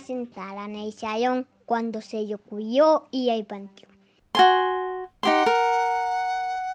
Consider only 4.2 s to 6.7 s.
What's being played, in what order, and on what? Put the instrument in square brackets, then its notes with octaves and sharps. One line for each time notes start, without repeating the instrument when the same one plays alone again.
[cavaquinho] F#4 G#5 C6
[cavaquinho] D#4 G4 C6 [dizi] F#5
[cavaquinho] A#4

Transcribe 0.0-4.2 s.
sentada en el salón cuando se le ocurrió ir al panteón.